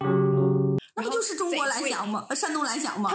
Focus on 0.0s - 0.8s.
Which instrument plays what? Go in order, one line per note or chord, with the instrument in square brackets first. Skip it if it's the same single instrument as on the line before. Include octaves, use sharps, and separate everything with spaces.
[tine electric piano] C#3 F#3 G4
C#3 F#3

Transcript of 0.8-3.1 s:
那不就是中国蓝翔吗？呃山东蓝翔吗他？